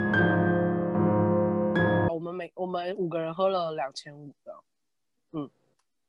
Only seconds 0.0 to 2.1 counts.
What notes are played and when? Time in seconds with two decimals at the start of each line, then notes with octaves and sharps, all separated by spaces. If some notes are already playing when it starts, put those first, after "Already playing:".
Already playing: G#2 F3 G#6
0.13 G#2 F3 G6
0.95 G#2 F3
1.76 G#2 F3 G#6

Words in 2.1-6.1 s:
我们每我们五个人喝了两千五的。嗯。